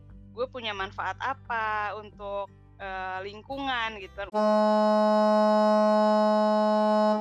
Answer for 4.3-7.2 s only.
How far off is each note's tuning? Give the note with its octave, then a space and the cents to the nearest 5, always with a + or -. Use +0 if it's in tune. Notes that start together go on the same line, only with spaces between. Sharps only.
G#3 +45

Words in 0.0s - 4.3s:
gue punya manfaat apa untuk uh, lingkungan gitu kan.